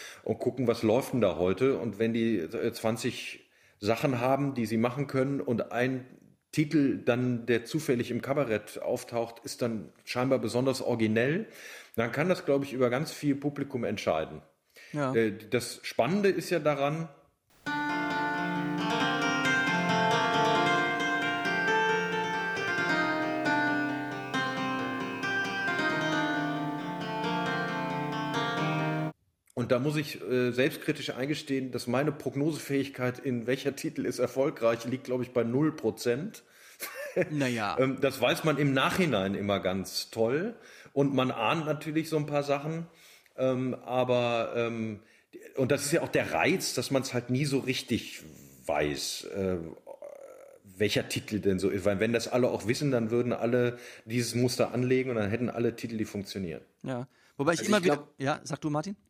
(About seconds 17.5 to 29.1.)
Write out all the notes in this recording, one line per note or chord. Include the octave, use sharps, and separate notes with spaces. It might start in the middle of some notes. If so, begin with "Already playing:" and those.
D3 D4
F3 A3 F4
D3 D4
F3 A3
D3
G3 A3
A#3
D3 C4
G3 A#4
C3 C5
F3 A3 F4
C3 A3
F3 A3 A#3
D3 A3
A#3
G3 F4
C5
D3
G3 C5
A#2 A#4
F3 A3 G4
A#2 A4
F3 A3 A#4
A#2 A4
A4
F3 A3 G4
A#2 G4
F4
F3 A3 F4
D#4
C3
G3
C3 D4
G3
C3
G3
C3 C4
G3
A#2
G3
A#2 G4
G3 G4
C3 F4
D#4
D#3 A3 D#4
D#4
C3 D4
D#3 A3
D3
F3 A3
D3 A3
F3 A3 A#3
D3 C4
A3
D3
A3
C3 A#3
D#3 G3
C3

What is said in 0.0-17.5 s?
und gucken, was läuft denn da heute. Und wenn die äh, 20 Sachen haben, die sie machen können und ein Titel dann, der zufällig im Kabarett auftaucht, ist dann scheinbar besonders originell, dann kann das, glaube ich, über ganz viel Publikum entscheiden. Ja. Äh, Das Spannende ist ja daran,